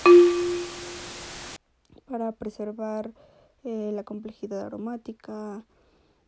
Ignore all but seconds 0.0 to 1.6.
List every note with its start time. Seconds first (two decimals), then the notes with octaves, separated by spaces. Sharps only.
0.06 F4